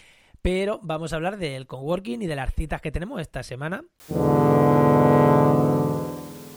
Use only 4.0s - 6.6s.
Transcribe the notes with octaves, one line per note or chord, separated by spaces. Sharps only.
E2 G#2 B2 D3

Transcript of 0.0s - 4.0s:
Pero vamos a hablar del coworking y de las citas que tenemos esta semana.